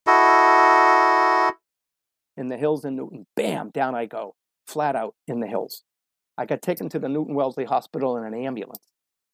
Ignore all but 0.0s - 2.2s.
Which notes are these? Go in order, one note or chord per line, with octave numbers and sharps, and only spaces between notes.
E4 F#4 A4 D#5